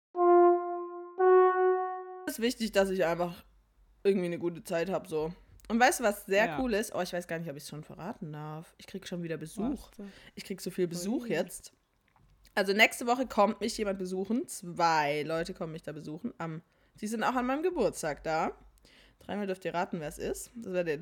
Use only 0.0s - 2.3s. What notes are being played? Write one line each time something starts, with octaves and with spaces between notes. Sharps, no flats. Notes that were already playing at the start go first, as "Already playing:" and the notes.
F4
F#4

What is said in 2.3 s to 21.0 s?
ist wichtig, dass ich einfach irgendwie eine gute Zeit habe, so. Und weißt du, was sehr Ja. cool ist? Oh, ich weiß gar nicht, ob ich es schon verraten darf. Ich krieg schon wieder Besuch. Denn? Ich krieg so viel Besuch Ui. jetzt. Also nächste Woche kommt mich jemand besuchen. Zwei Leute kommen mich da besuchen. Am, die sind auch an meinem Geburtstag da. Dreimal dürft ihr raten, wer es ist. Das werdet